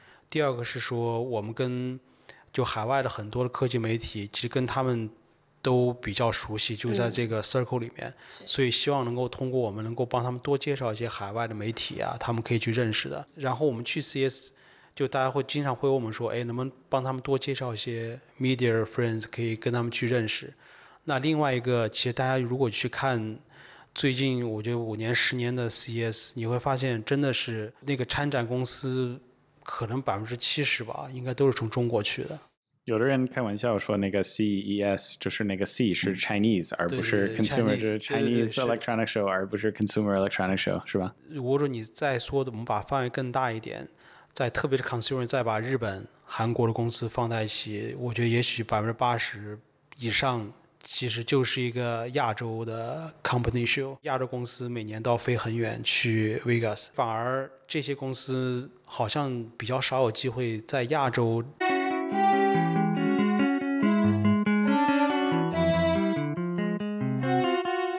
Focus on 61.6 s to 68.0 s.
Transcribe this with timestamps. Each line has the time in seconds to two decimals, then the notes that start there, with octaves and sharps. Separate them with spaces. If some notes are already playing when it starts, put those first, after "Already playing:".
Already playing: E4 F#4
61.70 C#4
61.91 E4
62.11 G#3 G4
62.33 C#4
62.54 E3
62.76 G#3
62.96 C#4 F#4
63.19 G#3
63.39 C#4
63.61 C#4
63.82 G#3 E4
64.04 G#2
64.25 G#3
64.46 G#3
64.67 C#4 D4
64.88 C#4
65.10 F#4
65.32 E3
65.52 F2 E4
65.74 F2
65.95 G3
66.16 D3
66.37 F3
66.58 G#3
66.80 G#3
67.01 C3
67.23 C4 F#4
67.44 F4
67.65 F4 F#4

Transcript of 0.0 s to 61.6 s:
第二个是说，我们跟就海外的很多的科技媒体，其实跟他们 都比较熟悉，就在这个 circle 里面，所以希望能够通过我们能够帮他们多介绍一些海外的媒体啊，他们可以去认识的。然后我们去 CS。就大家会经常会问我们说，哎，能不能帮他们多介绍一些 media friends，可以跟他们去认识。那另外一个，其实大家如果去看 最近，我觉得五年、十年的 CES，你会发现真的是那个参展公司 可能百分之七十吧，应该都是从中国去的。有的人开玩笑说，那个 CES 就是那个 C 是 Chinese，而不是 consumer，就是 Chinese electronic show，而不是 consumer electronic show，是吧？如果说你再说的，我们把范围更大一点。在特别是 consumer 再把日本、韩国的公司放在一起，我觉得也许百分之八十 以上 其实就是一个亚洲的 company show。亚洲公司每年都要飞很远去 Vegas，反而这些公司好像比较少有机会在亚洲